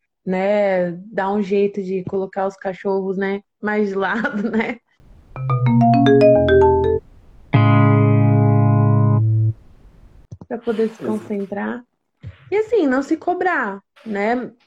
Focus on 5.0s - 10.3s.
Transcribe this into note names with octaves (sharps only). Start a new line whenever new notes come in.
C3
B2
A#3
F5
C#4
G#4
D#5
E2
G4
A5
A4
A2 C#3 G#3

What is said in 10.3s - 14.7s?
para poder se concentrar. E assim, não se cobrar, né?